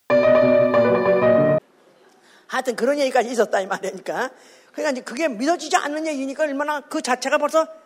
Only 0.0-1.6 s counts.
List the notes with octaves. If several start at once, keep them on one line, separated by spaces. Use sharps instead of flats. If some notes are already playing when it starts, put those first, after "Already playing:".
B2 D5
B2 D#5
D5
B2
B2
A#2 D5
F#3 B4
D5
F#3 D5
A#2 D#5
D3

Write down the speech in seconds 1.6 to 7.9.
하여튼 그런 얘기까지 있었다 이 말이니까 그러니까 이제 그게 믿어지지 않는 얘기니까 얼마나 그 자체가 벌써